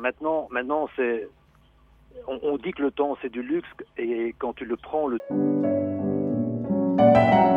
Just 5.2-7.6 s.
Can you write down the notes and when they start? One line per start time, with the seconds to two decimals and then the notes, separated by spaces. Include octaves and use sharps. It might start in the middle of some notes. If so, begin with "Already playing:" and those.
Already playing: C#5
5.30 D3 G3 B3 D4
5.63 G2 C#5 E5
5.97 D3 G3 B3 D4
6.31 A#2
6.64 C#4
6.69 F#3
6.98 A#2 D5 F#5
7.15 E5 G5
7.32 F#3 C#4 F#5 A#5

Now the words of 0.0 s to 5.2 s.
Maintenant, maintenant, c'est on, on dit que le temps c'est du luxe et quand tu le prends le